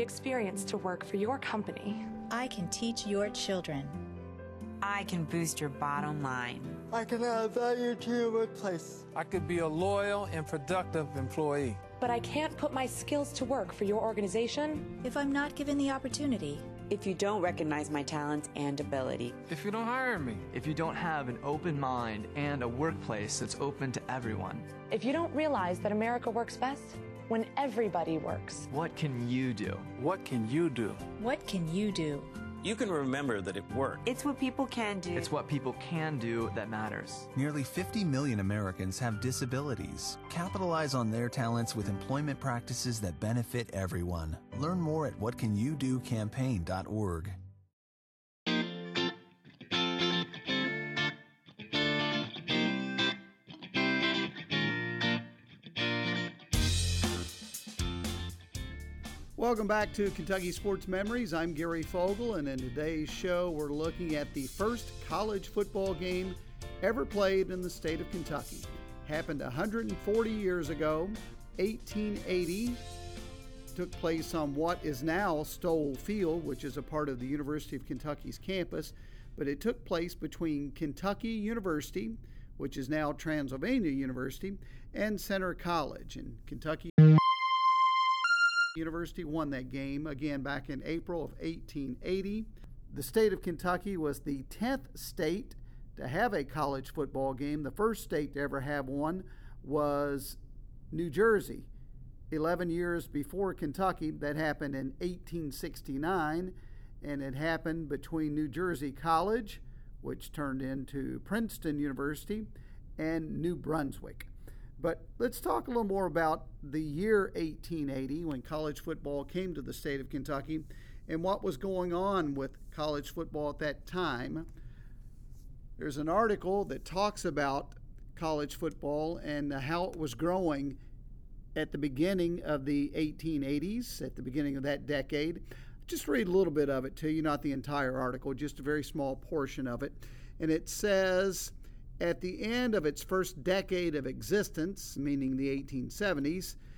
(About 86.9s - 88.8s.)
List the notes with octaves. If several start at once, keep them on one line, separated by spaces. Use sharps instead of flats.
D#3
C6
F6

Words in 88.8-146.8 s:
University won that game again back in April of 1880. The state of Kentucky was the 10th state to have a college football game. The first state to ever have one was New Jersey. 11 years before Kentucky, that happened in 1869, and it happened between New Jersey College, which turned into Princeton University, and New Brunswick. But let's talk a little more about the year 1880 when college football came to the state of Kentucky and what was going on with college football at that time. There's an article that talks about college football and how it was growing at the beginning of the 1880s, at the beginning of that decade. Just read a little bit of it to you, not the entire article, just a very small portion of it. And it says at the end of its first decade of existence, meaning the 1870s,